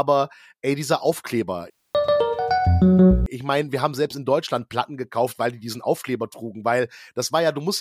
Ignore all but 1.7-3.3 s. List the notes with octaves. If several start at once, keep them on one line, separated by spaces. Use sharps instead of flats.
D5
D5
A#4
F#5
F#5
F2
F#3
F#3
A#1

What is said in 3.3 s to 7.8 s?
ich meine, wir haben selbst in Deutschland Platten gekauft, weil die diesen Aufkleber trugen, weil das war ja, du musst